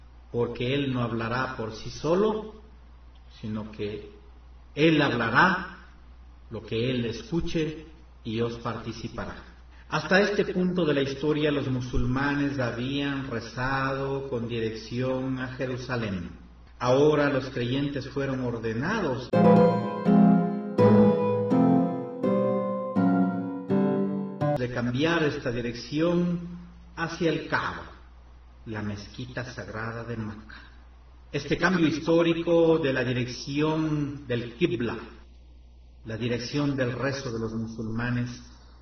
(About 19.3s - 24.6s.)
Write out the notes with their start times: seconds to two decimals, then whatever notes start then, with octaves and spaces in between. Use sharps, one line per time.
19.33 A#2 F3 G#3 C5
19.44 B4
19.56 C5
20.05 F3 G#3 C4
20.78 A2 E3 G#3 B4
21.50 C3 F3 A3 C4
22.23 B2 G3 B3 C5
22.96 A#2 F#3 A#3 C#4 B4
23.68 D3 G3 C4
24.41 D3